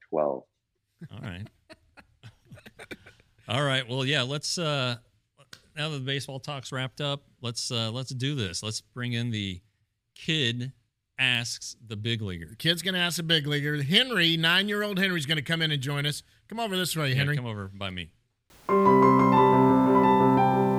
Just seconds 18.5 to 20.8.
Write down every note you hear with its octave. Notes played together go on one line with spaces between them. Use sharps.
G3 C6
C3 B5
C3 C6
G3 C6
A5
G3 B5
C3
C3
G3
B5
G3 A5
C3
C3 G5
G3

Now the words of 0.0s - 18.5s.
twelve. All right. All right. Well, yeah. Let's uh now that the baseball talk's wrapped up, let's uh let's do this. Let's bring in the kid asks the big leaguer. Kid's going to ask a big leaguer. Henry, nine year old Henry's going to come in and join us. Come over this way, Yeah, Henry. come over by me.